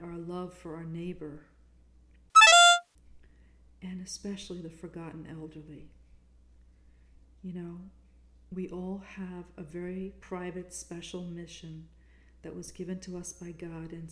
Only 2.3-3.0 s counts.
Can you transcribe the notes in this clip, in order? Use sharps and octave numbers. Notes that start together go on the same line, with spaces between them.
E6
A5
E5
F5